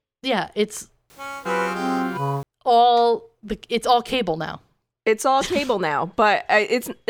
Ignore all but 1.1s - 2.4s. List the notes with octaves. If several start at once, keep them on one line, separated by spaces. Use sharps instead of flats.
C#4
F#3 C4 C#4 F4 G4 G#4 B4
G#3 C4 G5
C#3 B4